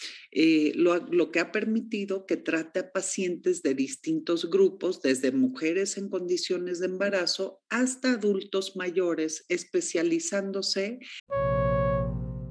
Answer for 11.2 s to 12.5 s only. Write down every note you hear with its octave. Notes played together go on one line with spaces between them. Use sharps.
A#1 C3 C#5